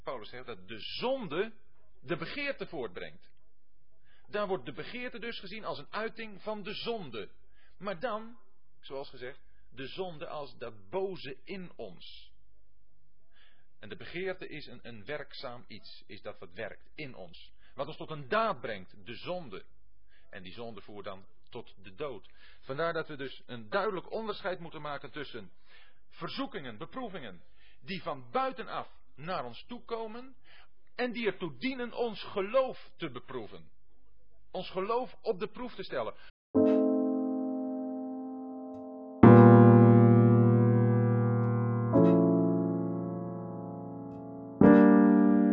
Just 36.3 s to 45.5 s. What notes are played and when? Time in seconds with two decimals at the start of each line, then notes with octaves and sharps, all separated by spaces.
36.55 A3 C4 D#4
39.23 A#2 G3 B3
41.93 F3 A3 C#4 E4
44.61 G3 A#3 D4